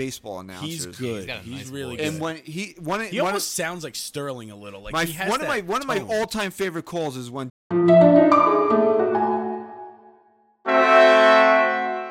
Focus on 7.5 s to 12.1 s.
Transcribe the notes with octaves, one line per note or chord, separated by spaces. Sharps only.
F3
E5
D4
D#4
D6
G#4
A3
F#4
G#5
A3 C4 F#4 E5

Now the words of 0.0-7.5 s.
baseball announcers. he's good. He's got a He's nice really voice. good. And when he one, he one almost sounds like Sterling a little. Like my he has one of my that one of my all time favorite calls is when